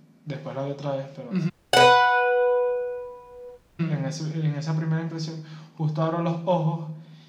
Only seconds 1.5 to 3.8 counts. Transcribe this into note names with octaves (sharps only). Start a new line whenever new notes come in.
B4 F#5